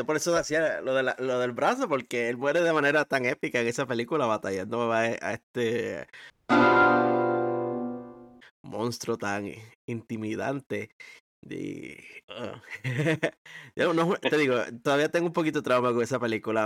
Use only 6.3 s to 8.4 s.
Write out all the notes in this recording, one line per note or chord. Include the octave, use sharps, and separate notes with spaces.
B2 B3 D4 F4 G4 C5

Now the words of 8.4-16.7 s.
monstruo tan intimidante. Y, ah, te digo, todavía tengo un poquito de trauma con esa película.